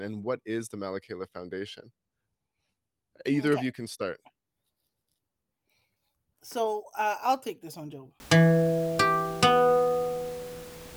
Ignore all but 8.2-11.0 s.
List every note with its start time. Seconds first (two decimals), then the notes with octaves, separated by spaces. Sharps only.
8.31 E3
8.99 G4
9.43 B3